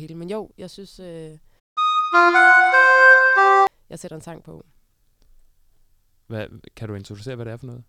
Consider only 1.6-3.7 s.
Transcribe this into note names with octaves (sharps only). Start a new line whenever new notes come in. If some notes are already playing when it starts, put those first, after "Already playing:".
D#6
F4
F#5
C5
G4